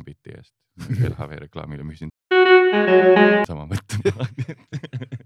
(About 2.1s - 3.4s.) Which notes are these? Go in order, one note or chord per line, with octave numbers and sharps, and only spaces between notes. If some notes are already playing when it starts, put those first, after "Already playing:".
F#4
F#4
G#3
F#3
F#3
G#3